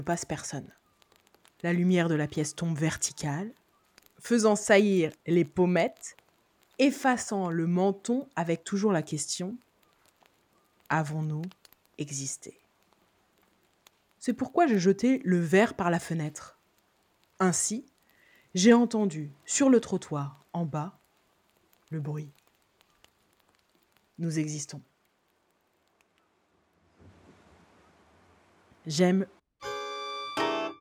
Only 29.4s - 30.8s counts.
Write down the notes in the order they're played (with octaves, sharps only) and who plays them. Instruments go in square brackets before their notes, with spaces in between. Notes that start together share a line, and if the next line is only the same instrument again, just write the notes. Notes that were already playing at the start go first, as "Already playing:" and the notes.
[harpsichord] C#4 G#4 B4 [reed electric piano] C6 F#6 G6 [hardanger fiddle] D6
[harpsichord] E2 E3 G#4 [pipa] A3 A#4 [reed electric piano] D4 E4 G4